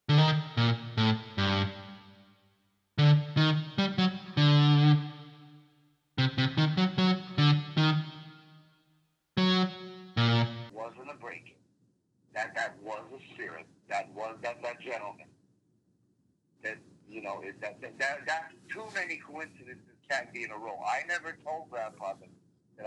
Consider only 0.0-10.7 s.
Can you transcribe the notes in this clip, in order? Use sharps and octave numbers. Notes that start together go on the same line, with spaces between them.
D3
D#3
A#2
A2
G2
D3
D#3
G3
F#3
D3
C3
C3
D#3
F#3
F#3
D3
D#3
F#3
A#2